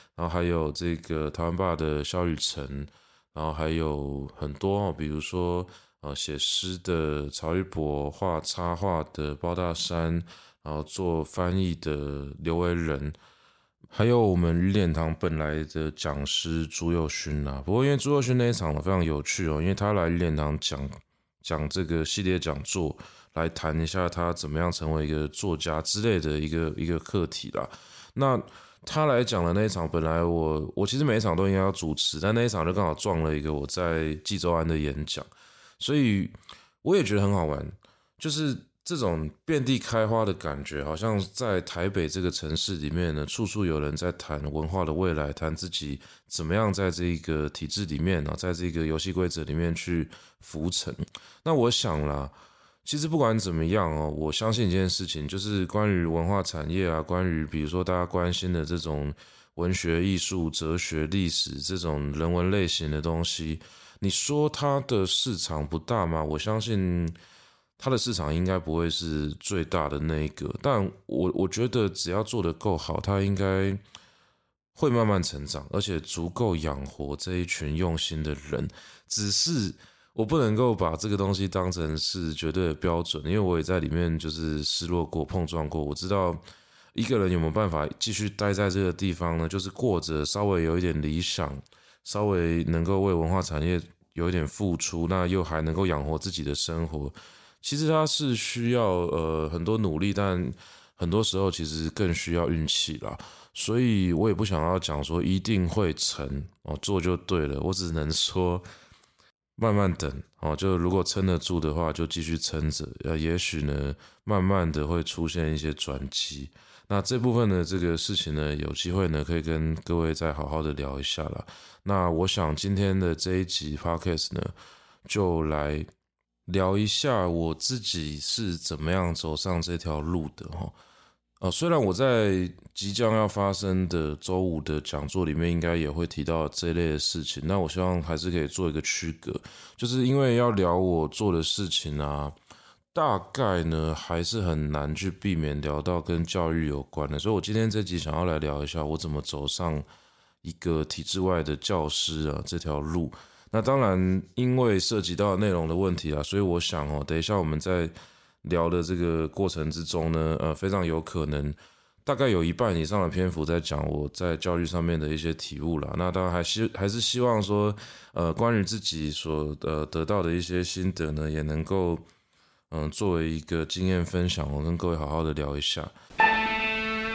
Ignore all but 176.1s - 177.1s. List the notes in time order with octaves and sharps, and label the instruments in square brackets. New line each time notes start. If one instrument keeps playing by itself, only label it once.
[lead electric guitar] A3 [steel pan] A5
[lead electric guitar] A3
A3
A3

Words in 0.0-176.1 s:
然后还有这个台湾爸的萧雨辰，然后还有很多哦，比如说呃写诗的曹玉博，画插画的包大山，然后做翻译的刘维仁。还有我们与点堂本来的讲师朱宥勋啊，不过因为朱宥勋那一场非常有趣哦，因为他来与点堂讲讲这个系列讲座，来谈一下他怎么样成为一个作家之类的一个一个课题啦。那他来讲的那一场，本来我我其实每一场都应该要主持，但那一场就刚好撞了一个我在济州安的演讲，所以我也觉得很好玩，就是。这种遍地开花的感觉，好像在台北这个城市里面呢，处处有人在谈文化的未来，谈自己怎么样在这个体制里面啊，在这个游戏规则里面去浮沉。那我想啦，其实不管怎么样哦，我相信一件事情，就是关于文化产业啊，关于比如说大家关心的这种文学、艺术、哲学、历史这种人文类型的东西，你说它的市场不大吗？我相信。它的市场应该不会是最大的那一个，但我我觉得只要做得够好，它应该会慢慢成长，而且足够养活这一群用心的人。只是我不能够把这个东西当成是绝对的标准，因为我也在里面就是失落过、碰撞过。我知道一个人有没有办法继续待在这个地方呢？就是过着稍微有一点理想，稍微能够为文化产业有一点付出，那又还能够养活自己的生活。其实它是需要呃很多努力，但很多时候其实更需要运气啦。所以我也不想要讲说一定会成哦，做就对了。我只能说慢慢等哦，就如果撑得住的话，就继续撑着。呃，也许呢，慢慢的会出现一些转机。那这部分的这个事情呢，有机会呢，可以跟各位再好好的聊一下啦。那我想今天的这一集 Podcast 呢，就来。聊一下我自己是怎么样走上这条路的哈，呃，虽然我在即将要发生的周五的讲座里面应该也会提到这类的事情，那我希望还是可以做一个区隔，就是因为要聊我做的事情啊，大概呢还是很难去避免聊到跟教育有关的，所以我今天这集想要来聊一下我怎么走上一个体制外的教师啊这条路。那当然，因为涉及到内容的问题啊，所以我想哦，等一下我们在聊的这个过程之中呢，呃，非常有可能大概有一半以上的篇幅在讲我在教育上面的一些体悟啦。那当然还希还是希望说，呃，关于自己所呃得到的一些心得呢，也能够嗯、作为一个经验分享，我跟各位好好的聊一下。